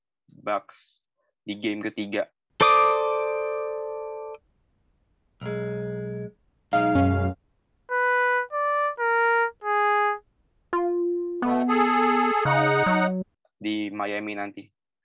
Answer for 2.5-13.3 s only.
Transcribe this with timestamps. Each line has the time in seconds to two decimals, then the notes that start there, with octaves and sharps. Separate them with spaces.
2.61 A4 C5 D5 D6 D#6
5.41 B1 G#3
6.73 B1 G#3 D#4 F5
6.95 F#2 C#4
7.92 B4
8.53 D5
8.99 A#4
9.64 G#4
10.73 F4
11.42 B2 A3 B3
11.68 G#4 A4
12.45 C#3 D#4 F#5
12.86 F#3